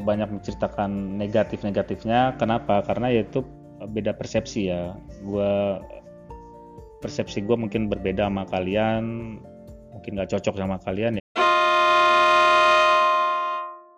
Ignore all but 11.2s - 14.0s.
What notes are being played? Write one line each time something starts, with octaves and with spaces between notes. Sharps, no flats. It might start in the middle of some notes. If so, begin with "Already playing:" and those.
F4 D#5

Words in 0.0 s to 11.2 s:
banyak menceritakan negatif-negatifnya. Kenapa? Karena yaitu beda persepsi ya. Gue persepsi gue mungkin berbeda sama kalian mungkin nggak cocok sama kalian